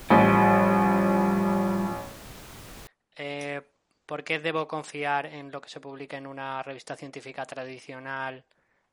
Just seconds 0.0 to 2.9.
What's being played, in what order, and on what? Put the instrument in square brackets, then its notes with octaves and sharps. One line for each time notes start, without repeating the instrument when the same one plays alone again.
[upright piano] A1 [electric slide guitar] F3 G3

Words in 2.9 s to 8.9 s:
Eh, ¿Por qué debo confiar en lo que se publica en una revista científica tradicional